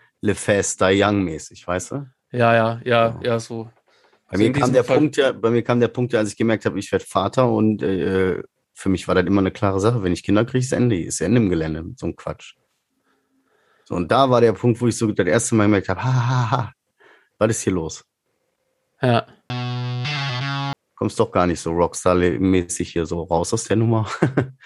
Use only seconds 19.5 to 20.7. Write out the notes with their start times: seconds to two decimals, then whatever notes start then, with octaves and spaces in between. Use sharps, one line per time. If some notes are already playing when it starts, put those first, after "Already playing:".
Already playing: B2
20.05 D3
20.17 C#3
20.29 B2
20.41 C#3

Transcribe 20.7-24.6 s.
Kommst doch gar nicht so Rockstar-mäßig hier so raus aus der Nummer.